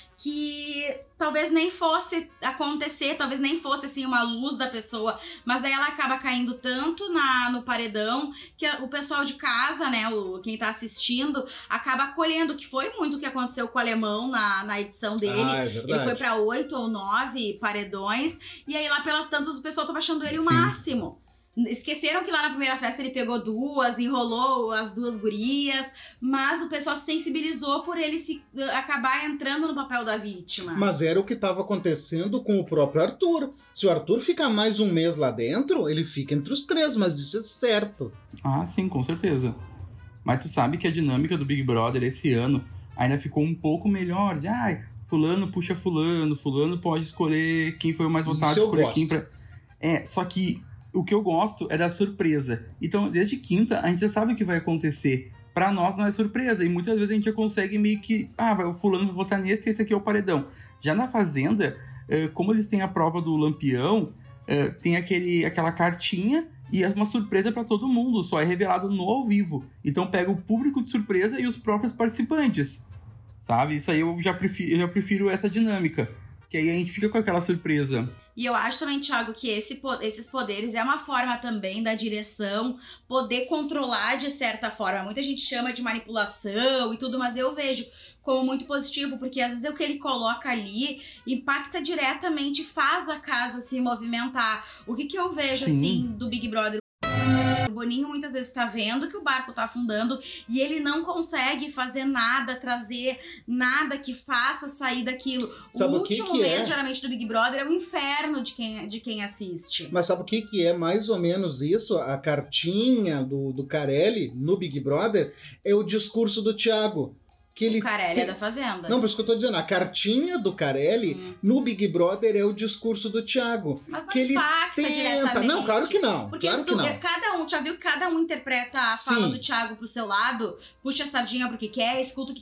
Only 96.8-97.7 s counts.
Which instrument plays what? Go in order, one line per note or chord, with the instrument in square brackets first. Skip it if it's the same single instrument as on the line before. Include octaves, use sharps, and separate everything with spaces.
[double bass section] A1 G#2 C#3 [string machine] C4 F#5 [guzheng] E5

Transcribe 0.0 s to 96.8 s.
que talvez nem fosse acontecer, talvez nem fosse assim uma luz da pessoa, mas daí ela acaba caindo tanto na no paredão que o pessoal de casa, né, o quem tá assistindo, acaba acolhendo, que foi muito o que aconteceu com o alemão na, na edição dele. Ah, é ele verdade. foi pra oito ou nove paredões, e aí lá pelas tantas o pessoal tava achando ele o Sim. máximo. Esqueceram que lá na primeira festa ele pegou duas, enrolou as duas gurias, mas o pessoal se sensibilizou por ele se acabar entrando no papel da vítima. Mas era o que estava acontecendo com o próprio Arthur. Se o Arthur ficar mais um mês lá dentro, ele fica entre os três, mas isso é certo. Ah, sim, com certeza. Mas tu sabe que a dinâmica do Big Brother esse ano ainda ficou um pouco melhor. De, ai, fulano puxa fulano, fulano pode escolher quem foi o mais votado, escolher gosto. quem pra... É, só que o que eu gosto é da surpresa. Então, desde quinta, a gente já sabe o que vai acontecer. Pra nós não é surpresa. E muitas vezes a gente já consegue meio que. Ah, o fulano vai votar nesse, esse aqui é o paredão. Já na Fazenda, eh, como eles têm a prova do Lampião, eh, tem aquele, aquela cartinha e é uma surpresa pra todo mundo. Só é revelado no ao vivo. Então pega o público de surpresa e os próprios participantes. Sabe? Isso aí eu já prefiro, eu já prefiro essa dinâmica. Que aí a gente fica com aquela surpresa. E eu acho também, Thiago, que esse, esses poderes é uma forma também da direção poder controlar de certa forma. Muita gente chama de manipulação e tudo, mas eu vejo como muito positivo, porque às vezes o que ele coloca ali impacta diretamente, faz a casa se movimentar. O que, que eu vejo, Sim. assim, do Big Brother?